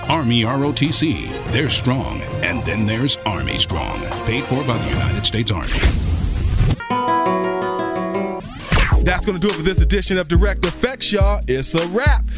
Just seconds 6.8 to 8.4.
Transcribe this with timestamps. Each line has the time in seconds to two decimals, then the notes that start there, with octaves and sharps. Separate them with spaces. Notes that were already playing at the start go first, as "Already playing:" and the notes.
Already playing: A#4
6.90 B3
7.08 E4
7.26 F#3
7.44 A#4
7.62 B3
7.79 E4
7.96 F#3
8.14 G3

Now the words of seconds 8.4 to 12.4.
That's to do it for this edition of Direct Effects, y'all. It's a wrap.